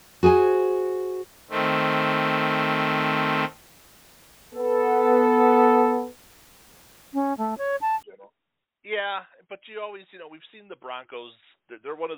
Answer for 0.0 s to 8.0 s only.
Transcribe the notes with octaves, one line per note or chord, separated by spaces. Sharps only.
F#4 G#4 C5 G#5
D#3 A3 C4
B3 A4
C#4
A3
C#5
A5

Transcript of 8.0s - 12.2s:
general. Yeah, but you always, you know, we've seen the Broncos. They're, they're one of